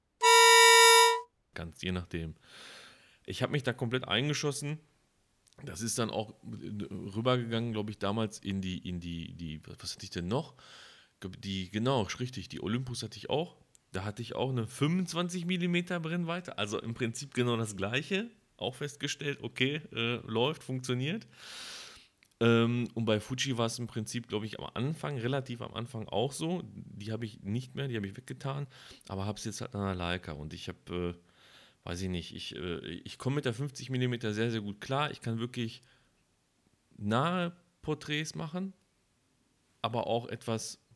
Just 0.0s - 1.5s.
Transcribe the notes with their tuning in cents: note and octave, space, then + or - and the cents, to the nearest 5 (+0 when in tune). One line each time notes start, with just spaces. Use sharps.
A#4 -25 B5 -20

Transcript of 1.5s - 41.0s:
kannst, je nachdem. Ich habe mich da komplett eingeschossen. Das ist dann auch rübergegangen, glaube ich, damals in die, in die, die, was hatte ich denn noch? Die, genau, richtig, die Olympus hatte ich auch. Da hatte ich auch eine 25 mm Brennweite, also im Prinzip genau das gleiche. Auch festgestellt, okay, äh, läuft, funktioniert. Ähm, und bei Fuji war es im Prinzip, glaube ich, am Anfang, relativ am Anfang auch so. Die habe ich nicht mehr, die habe ich weggetan, aber habe es jetzt halt an der Leica und ich habe, äh, weiß ich nicht, ich, äh, ich komme mit der 50 mm sehr, sehr gut klar. Ich kann wirklich nahe Porträts machen, aber auch etwas,